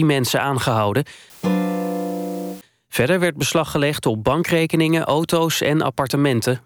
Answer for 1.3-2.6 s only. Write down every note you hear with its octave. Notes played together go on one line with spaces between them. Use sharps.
F#3 D4 F4 B4 C5